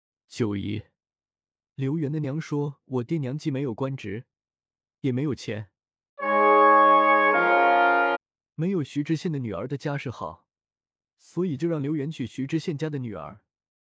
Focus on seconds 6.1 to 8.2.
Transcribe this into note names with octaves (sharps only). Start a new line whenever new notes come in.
G#3 D#4 G#4 C#5
F3 C#4 F4 A#4